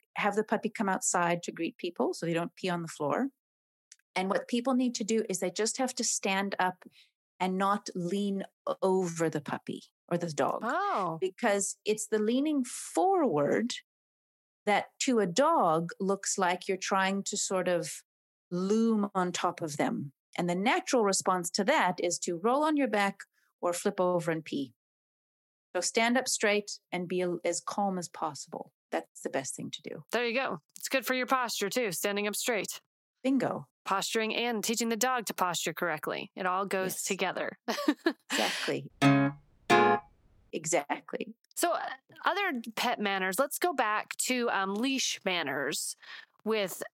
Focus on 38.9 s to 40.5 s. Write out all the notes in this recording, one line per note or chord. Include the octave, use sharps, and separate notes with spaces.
C#3 G#3 C#4
A#2 G#3 B3 F4 G#4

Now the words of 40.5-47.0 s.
Exactly. So, uh, other pet manners, let's go back to um, leash manners with